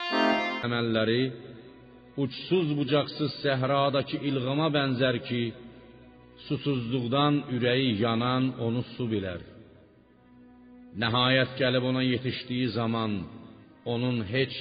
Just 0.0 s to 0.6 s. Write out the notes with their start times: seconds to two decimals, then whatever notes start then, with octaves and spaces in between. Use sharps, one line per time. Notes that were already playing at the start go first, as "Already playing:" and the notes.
Already playing: F4
0.11 A3 C4 D#4 G4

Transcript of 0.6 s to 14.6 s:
əməlləri uçsuz bucaqsız səhradakı ilğama bənzər ki, susuzluqdan ürəyi yanan onu su bilər. Nəhayət gəlib ona yetişdiyi zaman onun heç